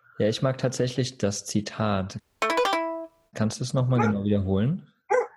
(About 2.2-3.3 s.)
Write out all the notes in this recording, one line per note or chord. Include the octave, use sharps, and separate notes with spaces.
A3
E4
B4
G4
E4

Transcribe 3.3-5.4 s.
Kannst du es nochmal genau wiederholen?